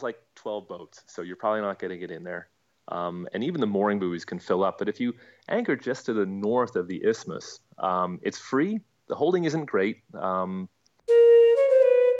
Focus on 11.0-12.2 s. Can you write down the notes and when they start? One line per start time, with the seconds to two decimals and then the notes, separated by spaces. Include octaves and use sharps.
11.08 A#4
11.56 C#5
11.70 C5
11.82 B4